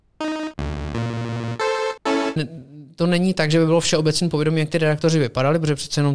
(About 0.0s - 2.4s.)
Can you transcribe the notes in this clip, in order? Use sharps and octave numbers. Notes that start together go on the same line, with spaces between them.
D#4
D2
A#2
A4 C5
C#4 E4 A4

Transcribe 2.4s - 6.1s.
to není tak, že by bylo všeobecně povědomí, jak ty redaktoři vypadali, protože přece jenom